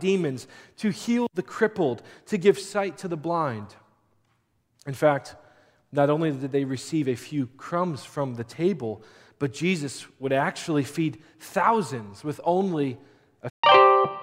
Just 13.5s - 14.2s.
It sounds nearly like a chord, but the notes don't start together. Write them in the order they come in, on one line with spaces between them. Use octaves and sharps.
A#5 D5 G5 C5 G4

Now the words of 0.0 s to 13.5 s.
demons, to heal the crippled, to give sight to the blind. In fact, not only did they receive a few crumbs from the table, but Jesus would actually feed thousands with only a